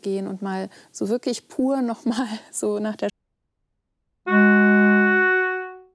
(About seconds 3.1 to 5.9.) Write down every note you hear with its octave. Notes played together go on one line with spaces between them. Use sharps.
G#3 F#4